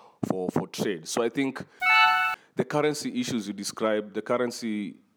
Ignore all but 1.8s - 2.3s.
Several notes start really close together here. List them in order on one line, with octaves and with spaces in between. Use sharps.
F#5 E6 A5 F#6